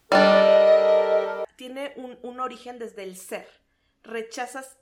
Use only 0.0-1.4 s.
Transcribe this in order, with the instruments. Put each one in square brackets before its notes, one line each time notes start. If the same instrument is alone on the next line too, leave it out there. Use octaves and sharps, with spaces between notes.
[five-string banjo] G3 D4 [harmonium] G4 A4 A#4 [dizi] D#5